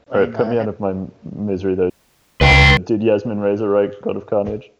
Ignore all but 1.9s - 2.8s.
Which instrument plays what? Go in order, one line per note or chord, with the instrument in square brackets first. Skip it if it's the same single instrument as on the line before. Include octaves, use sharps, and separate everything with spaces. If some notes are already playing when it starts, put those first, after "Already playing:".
[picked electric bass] C#2 [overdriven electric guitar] B4 G5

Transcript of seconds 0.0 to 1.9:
all right, put me out of my misery though.